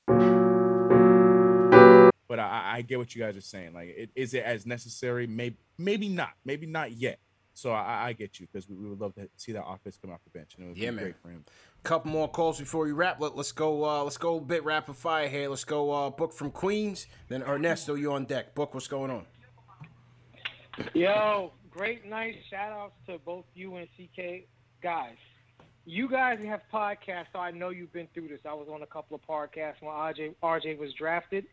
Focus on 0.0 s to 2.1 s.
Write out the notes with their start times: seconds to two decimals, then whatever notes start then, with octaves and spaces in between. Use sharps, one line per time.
0.08 A#2 F#3
0.90 A#2 F#3
1.72 A#2 F#3 G4 B4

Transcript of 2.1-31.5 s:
But I, I- I get what you guys are saying. Like, it, is it as necessary? Maybe, maybe not. Maybe not yet. So I, I get you because we, we would love to see that offense come off the bench, and it would Yeah, be man. great for him. Couple more calls before we wrap. Let, let's go. Uh, let's go a bit rapid fire here. Let's go. Uh, Book from Queens. Then Ernesto, you on deck. Book, what's going on? Yo, great nice Shout outs to both you and CK. Guys, you guys have podcasts, so I know you've been through this. I was on a couple of podcasts when RJ, RJ was drafted.